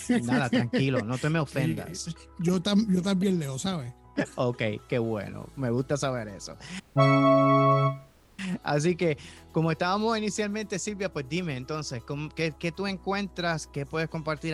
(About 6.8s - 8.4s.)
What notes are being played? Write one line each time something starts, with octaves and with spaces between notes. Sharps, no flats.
C#3 E5 C#6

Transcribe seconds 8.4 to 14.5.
Así que, como estábamos inicialmente, Silvia, pues dime entonces, ¿cómo- qué, qué tú encuentras, qué puedes compartir